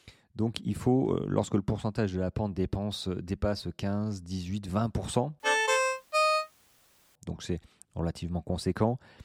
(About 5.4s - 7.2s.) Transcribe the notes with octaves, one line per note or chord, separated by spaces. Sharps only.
C4 D4 A4
A4 C5
D#5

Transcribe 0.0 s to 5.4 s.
Donc il faut, euh, lorsque le pourcentage de la pente dépense, dépasse 15, 18, 20%,